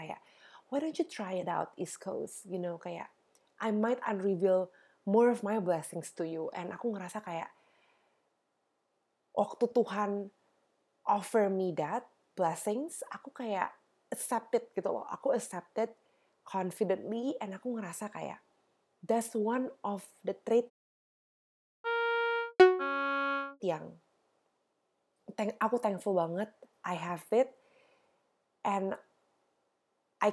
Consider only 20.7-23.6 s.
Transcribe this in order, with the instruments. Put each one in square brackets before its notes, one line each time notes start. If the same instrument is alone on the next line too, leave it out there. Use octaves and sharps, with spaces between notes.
[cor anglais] A#4
[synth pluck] F#4
[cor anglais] C#4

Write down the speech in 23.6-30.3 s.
yang thank, aku thankful banget I have it and I